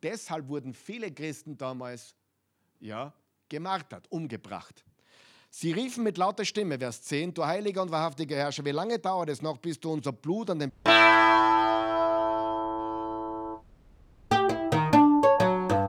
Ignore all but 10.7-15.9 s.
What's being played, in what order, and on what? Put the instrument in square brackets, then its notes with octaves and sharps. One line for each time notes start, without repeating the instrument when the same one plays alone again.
[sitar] A2 E4
[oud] G4
E4
D#3
D4
C#5
F#3
G2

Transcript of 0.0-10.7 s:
deshalb wurden viele Christen damals ja, gemartert, umgebracht. Sie riefen mit lauter Stimme, Vers 10, du heiliger und wahrhaftiger Herrscher, wie lange dauert es noch, bis du unser Blut an den